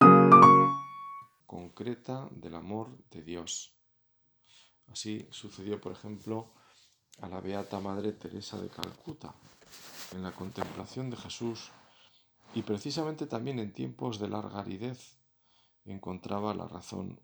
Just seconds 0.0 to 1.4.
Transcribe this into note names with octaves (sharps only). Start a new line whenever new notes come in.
C#3 F#3 A#3 D#6
D6
C#6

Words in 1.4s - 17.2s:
concreta del amor de Dios. Así sucedió, por ejemplo, a la Beata Madre Teresa de Calcuta, en la contemplación de Jesús y precisamente también en tiempos de larga aridez encontraba la razón